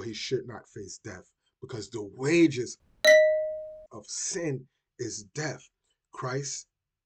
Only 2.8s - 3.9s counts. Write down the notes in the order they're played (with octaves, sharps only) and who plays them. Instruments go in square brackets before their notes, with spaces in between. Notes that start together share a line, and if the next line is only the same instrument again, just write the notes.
[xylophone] D#5 B6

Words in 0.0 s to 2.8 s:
he should not face death because the wages